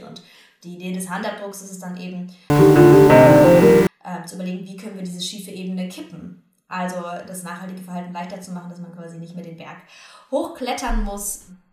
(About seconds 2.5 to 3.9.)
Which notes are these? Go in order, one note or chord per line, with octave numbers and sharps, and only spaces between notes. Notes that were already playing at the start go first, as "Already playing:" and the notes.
Already playing: D3
D#3 G4
D3 F4
D3 G4
C3 D#5
D#3 D5
F3 C5
G3 A#4